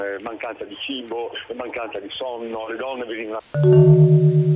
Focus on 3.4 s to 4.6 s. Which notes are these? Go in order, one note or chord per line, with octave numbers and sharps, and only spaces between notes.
D3
F#4
D#3